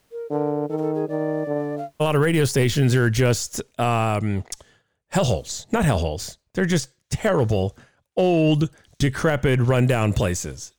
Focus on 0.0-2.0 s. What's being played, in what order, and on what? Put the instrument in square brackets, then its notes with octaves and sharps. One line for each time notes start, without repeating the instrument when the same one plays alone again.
[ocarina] A#4
[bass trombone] D3 [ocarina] A#4
[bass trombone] D#3 [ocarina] A4
[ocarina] A#4
A4
G#4
[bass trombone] D#3 [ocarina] D5
[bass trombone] D3
[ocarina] F5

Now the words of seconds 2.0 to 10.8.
lot of radio stations are just um, hellholes. Not hellholes. They're just terrible, old, decrepit, rundown places